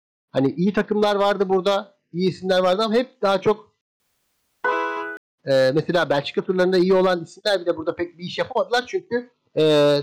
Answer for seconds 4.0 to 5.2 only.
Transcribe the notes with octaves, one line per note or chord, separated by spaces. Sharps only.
E4 G#4 B4 B5 C6